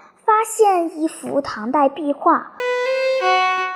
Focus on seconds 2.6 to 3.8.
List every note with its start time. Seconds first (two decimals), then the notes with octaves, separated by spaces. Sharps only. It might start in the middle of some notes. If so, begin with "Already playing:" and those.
Already playing: B4
2.86 C5
3.22 F#4